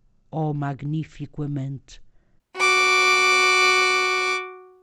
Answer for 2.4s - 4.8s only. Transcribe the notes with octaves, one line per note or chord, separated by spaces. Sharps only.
F#4 D6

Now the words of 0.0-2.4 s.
ó magnífico amante,